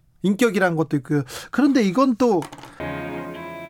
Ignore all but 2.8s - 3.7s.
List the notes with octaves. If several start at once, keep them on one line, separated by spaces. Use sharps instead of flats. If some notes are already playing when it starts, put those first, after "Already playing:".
Already playing: E2 C#3 F3 G#3 D#4
E4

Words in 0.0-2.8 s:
인격이라는 것도 있고요. 그런데 이건 또